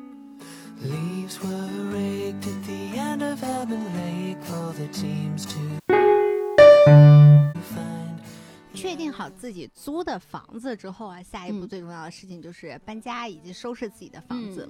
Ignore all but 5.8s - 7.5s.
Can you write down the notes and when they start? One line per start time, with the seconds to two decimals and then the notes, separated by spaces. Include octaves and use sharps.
5.90 F#4 G#4
6.58 D5
6.86 D3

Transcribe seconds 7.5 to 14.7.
find. 确定好自己租的房子之后啊，下一步嗯最重要的事情就是搬家以及收拾自己的房子。